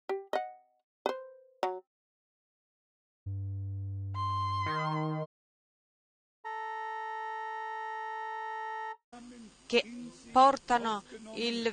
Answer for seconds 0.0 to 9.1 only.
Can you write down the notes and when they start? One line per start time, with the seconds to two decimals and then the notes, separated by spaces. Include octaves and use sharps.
0.09 G4
0.33 D#5 F#5
1.06 B4 C5
1.63 F#3
3.26 G2
4.16 C6
4.66 D#3
6.45 A4 A#5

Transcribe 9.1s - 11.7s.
che portano il